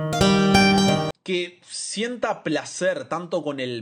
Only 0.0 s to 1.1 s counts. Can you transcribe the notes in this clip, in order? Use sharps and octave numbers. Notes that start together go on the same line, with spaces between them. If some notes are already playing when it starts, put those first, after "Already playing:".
Already playing: D#3
F5
G3 G5
G2 G5
G5
D#3